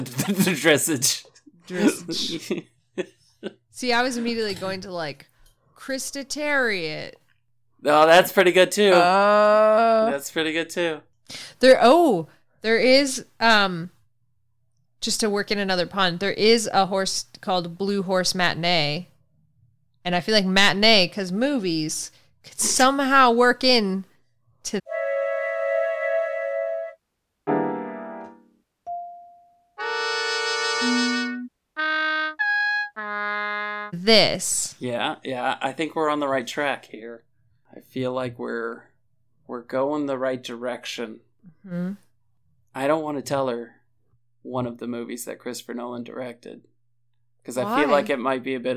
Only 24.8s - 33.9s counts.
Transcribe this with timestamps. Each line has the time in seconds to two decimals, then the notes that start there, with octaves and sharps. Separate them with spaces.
24.88 C#5 D#5 E5
27.47 G3 A#3 B3 D4 E4 G#4
28.87 F5
29.80 F#4 A4 A#4 D5
30.81 B3
31.78 D#4
32.40 G#5
32.98 G#3